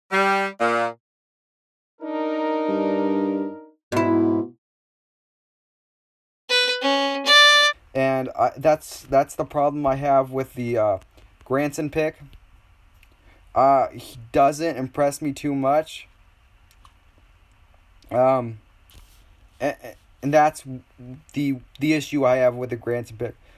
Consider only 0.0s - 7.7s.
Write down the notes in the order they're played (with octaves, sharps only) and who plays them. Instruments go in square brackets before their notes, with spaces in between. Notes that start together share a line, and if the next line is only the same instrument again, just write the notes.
[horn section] G3
A#2
[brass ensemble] D4 D#4 A#4
[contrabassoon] G2
[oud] G#2 E4 [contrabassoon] B2
[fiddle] B4
C#4
D5